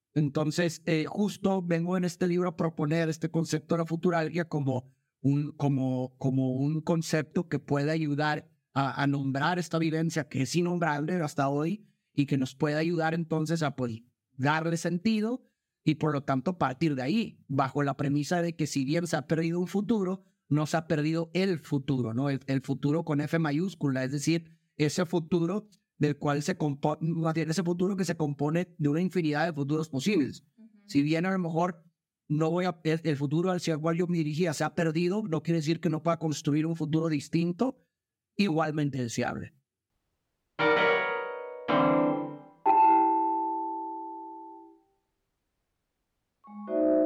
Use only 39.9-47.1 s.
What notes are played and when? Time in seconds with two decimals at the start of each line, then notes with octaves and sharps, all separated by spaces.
40.59 G3 A#4 D5 F#5
40.76 A#4 B4 C#5 D#5 F#5
41.68 D3 E3 G3 C4
42.66 E4 G4 G5 A5
46.44 G#3 C#6
46.67 A#3 D#4 F#4 C5 D5 E5